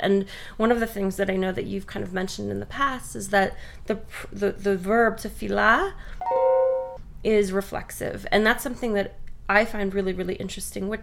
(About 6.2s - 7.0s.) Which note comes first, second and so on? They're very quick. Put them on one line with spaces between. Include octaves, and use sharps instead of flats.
F#5 A#5 C5 B4